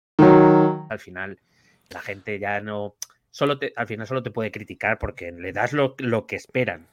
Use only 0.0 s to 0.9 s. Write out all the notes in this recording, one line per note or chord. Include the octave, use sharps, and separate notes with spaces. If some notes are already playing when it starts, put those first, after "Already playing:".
D#3 F#3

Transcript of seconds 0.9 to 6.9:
al final la gente ya no. Solo te, al final solo te puede criticar porque le das lo, lo que esperan.